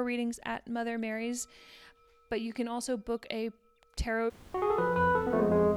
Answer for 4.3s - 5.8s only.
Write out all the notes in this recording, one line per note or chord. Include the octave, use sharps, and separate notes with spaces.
F#4
G#4
A4
F3 B4
F2 B4
F2 A4
B3
F3 A3
G#3
F2 G#3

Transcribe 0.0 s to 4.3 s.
readings at Mother Mary's, but you can also book a tarot